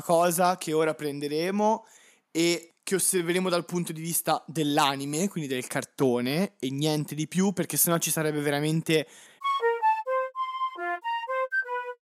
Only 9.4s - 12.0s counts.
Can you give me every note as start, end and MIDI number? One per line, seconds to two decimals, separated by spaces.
9.43 9.60 85
9.61 9.79 70
9.82 9.99 81
10.06 10.25 72
10.36 10.76 84
10.78 10.95 65
11.03 11.23 82
11.27 11.44 72
11.52 11.60 91
11.64 11.90 71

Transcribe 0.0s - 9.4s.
cosa che ora prenderemo e che osserveremo dal punto di vista dell'anime, quindi del cartone, e niente di più, perché sennò ci sarebbe veramente.